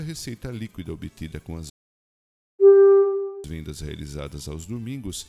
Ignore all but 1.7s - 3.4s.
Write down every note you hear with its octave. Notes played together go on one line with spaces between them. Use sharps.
G4